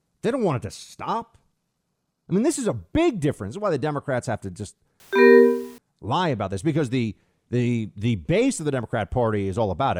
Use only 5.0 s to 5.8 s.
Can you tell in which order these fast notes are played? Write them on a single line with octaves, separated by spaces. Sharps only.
G4 B3 A#4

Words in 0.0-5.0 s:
they don't want it to stop i mean this is a big difference why the democrats have to just